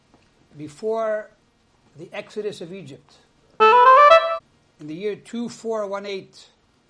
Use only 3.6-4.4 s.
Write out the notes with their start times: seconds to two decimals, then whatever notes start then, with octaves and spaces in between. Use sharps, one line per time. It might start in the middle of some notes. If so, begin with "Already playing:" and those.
3.60 A4
3.73 B4
3.85 C5
3.97 D5
4.10 E5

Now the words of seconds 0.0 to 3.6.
before the exodus of Egypt,